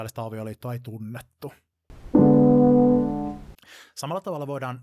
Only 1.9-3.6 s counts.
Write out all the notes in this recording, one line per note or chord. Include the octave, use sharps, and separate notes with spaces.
D3 G#3 B3 D4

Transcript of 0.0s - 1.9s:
välistä avioliittoa ei tunnettu.